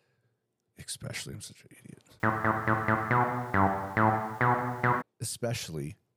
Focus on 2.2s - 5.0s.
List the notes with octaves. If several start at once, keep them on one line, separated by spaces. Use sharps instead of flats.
A2
A2
A2
A2
B2
G2
A2
B2
B2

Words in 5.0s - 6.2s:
Especially,